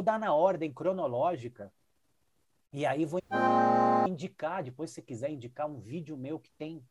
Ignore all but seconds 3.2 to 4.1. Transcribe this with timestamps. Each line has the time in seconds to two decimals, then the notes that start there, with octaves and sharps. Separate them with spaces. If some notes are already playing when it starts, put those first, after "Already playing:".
3.31 A#2 G#3 C4 G5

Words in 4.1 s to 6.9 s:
indicar, depois se você quiser indicar um vídeo meu que tem